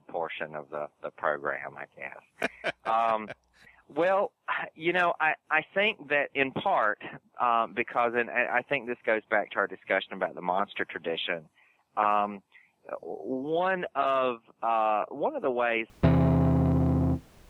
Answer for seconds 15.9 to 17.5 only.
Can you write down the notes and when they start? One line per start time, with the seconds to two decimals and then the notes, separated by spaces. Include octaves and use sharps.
16.03 E2 C3 E3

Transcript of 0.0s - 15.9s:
portion of the the program, I guess. Um, well, you know, I I think that in part um, because, and I think this goes back to our discussion about the monster tradition. Um, one of uh, one of the ways